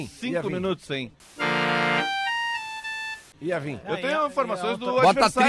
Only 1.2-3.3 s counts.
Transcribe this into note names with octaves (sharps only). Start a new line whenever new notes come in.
D3 F3 A#3 F5
F5
G5
A#5
A5
A5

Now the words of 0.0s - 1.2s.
ia cinco vir, minutos sem.